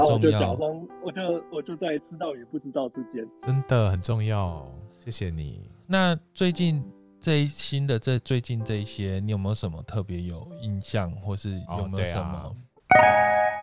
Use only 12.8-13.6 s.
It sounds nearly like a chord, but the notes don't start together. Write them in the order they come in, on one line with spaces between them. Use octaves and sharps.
F#5 D#5 A#5 G#5